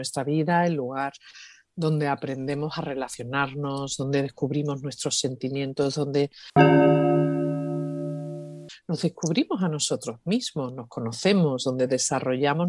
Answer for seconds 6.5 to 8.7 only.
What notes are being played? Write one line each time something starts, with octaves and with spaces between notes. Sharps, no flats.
D#3 C#4 F4 D5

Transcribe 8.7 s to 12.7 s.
nos descubrimos a nosotros mismos, nos conocemos, donde desarrollamos